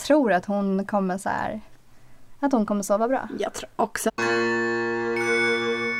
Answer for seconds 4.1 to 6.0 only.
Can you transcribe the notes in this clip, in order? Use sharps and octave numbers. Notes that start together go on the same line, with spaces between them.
A#2 C#6 A6
F#6 C#7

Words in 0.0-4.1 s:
tror att hon kommer så här, att hon kommer sova bra. Jag tror också